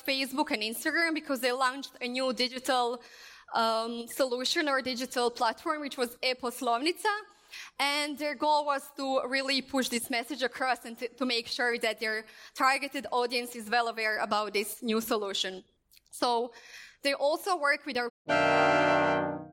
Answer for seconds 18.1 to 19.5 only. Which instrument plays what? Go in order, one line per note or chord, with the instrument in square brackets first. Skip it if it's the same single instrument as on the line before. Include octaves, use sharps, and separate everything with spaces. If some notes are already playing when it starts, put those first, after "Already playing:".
[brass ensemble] F#2 B2 D#3 [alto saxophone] D4 [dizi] E5 [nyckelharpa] F5 G5